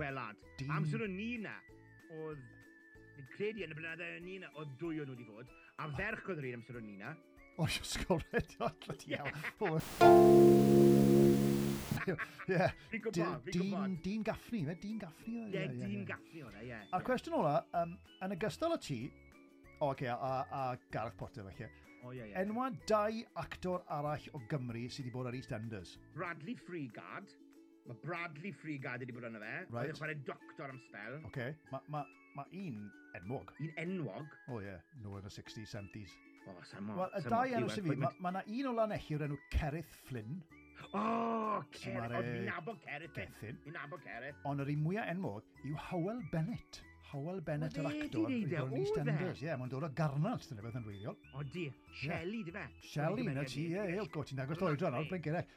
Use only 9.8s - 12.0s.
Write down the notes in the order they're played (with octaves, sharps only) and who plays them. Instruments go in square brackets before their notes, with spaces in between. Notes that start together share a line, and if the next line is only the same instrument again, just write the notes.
[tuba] C#2 [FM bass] F4 [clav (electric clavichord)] A4 E5 G5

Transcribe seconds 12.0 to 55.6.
Ie. Fi'n gwybod, fi'n gwybod. Dyn Gaffni, fe? Dyn Gaffni? E, ie, Ie, Dyn Gaffni o'na, e, ie. A'r cwestiwn ola, um, yn ogystal â ti, O, oh, okay, a, a Gareth Potter felly. O, oh, ie, yeah, ie. Yeah. Enwa dau actor arall o Gymru sydd wedi bod ar EastEnders. Bradley Freegard. Mae Bradley Freegard wedi bod yna fe. Right. Oedd yn chwarae doctor am spel. Oce. Okay. Mae ma, ma un enwog. Un enwog? O, oh, ie. Yeah. No, yn y 60s, 70s. O, samo. Wel, y dau enw sydd fi, mae ma na un o lan ellir enw Cerith Flynn. O, Cerith. Oedd fi'n nabod Cerith. E. Gethin. Fi'n nabod Cerith. Ond yr un mwyaf enwog yw Howell Bennett. Howell Bennett yr actor. Wedi ei wneud e, o dde. Ie, mae'n dod o Garnant, dyna beth yn reiddiol. O di, Shelley, di fe. Shelley, na ti, ie, ie, go, ti'n agos loedra nawr, blyn gyrech.